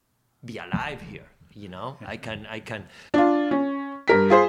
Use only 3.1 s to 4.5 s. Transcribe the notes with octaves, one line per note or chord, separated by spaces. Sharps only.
D4 F4
C#4
G2 A#4 B6
F4 G#4 C5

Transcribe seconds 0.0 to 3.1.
be alive here." You know, I can, I can,